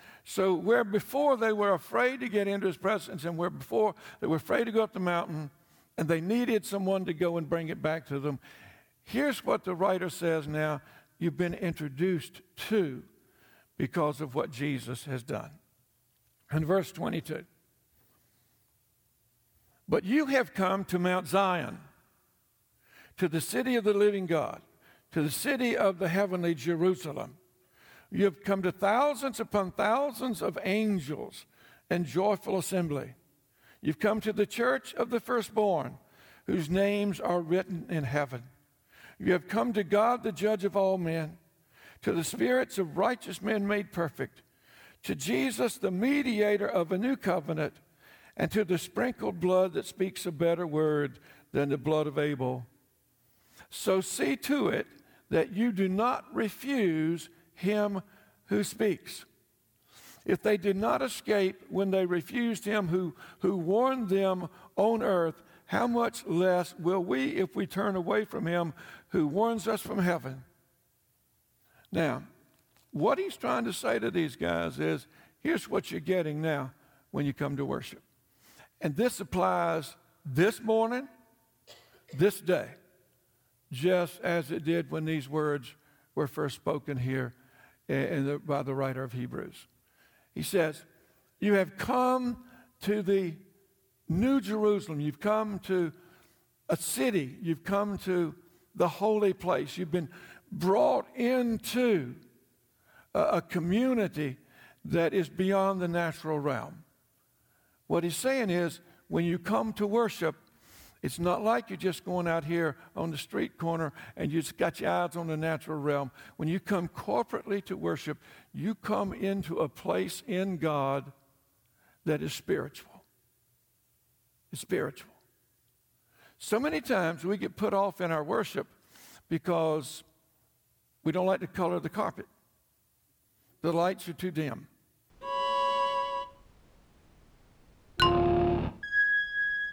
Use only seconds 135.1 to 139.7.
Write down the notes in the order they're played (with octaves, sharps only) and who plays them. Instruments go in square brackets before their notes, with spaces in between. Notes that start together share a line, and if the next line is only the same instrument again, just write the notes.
[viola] C#5 B5
[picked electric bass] D1 E2 [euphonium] F4 [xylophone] C6 F#6
[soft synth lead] G#6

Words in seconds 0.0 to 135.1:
So, where before they were afraid to get into his presence, and where before they were afraid to go up the mountain, and they needed someone to go and bring it back to them, here's what the writer says now you've been introduced to because of what Jesus has done. In verse 22, but you have come to Mount Zion to the city of the living God, to the city of the heavenly Jerusalem. You have come to thousands upon thousands of angels and joyful assembly. You've come to the church of the firstborn, whose names are written in heaven. You have come to God, the judge of all men, to the spirits of righteous men made perfect, to Jesus, the mediator of a new covenant, and to the sprinkled blood that speaks a better word than the blood of Abel. So see to it that you do not refuse him who speaks. If they did not escape when they refused him who, who warned them on earth, how much less will we if we turn away from him who warns us from heaven? Now, what he's trying to say to these guys is here's what you're getting now when you come to worship. And this applies this morning, this day just as it did when these words were first spoken here the, by the writer of Hebrews. He says, You have come to the New Jerusalem, you've come to a city, you've come to the holy place, you've been brought into a, a community that is beyond the natural realm. What he's saying is, when you come to worship, it's not like you're just going out here on the street corner and you just got your eyes on the natural realm. When you come corporately to worship, you come into a place in God that is spiritual. It's spiritual. So many times we get put off in our worship because we don't like the color of the carpet. The lights are too dim.